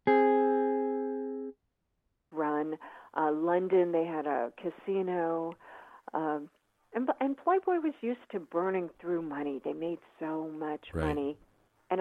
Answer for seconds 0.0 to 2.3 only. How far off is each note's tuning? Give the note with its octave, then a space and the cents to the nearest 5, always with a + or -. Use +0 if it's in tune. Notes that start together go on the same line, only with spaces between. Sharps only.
C4 +10 G#4 +0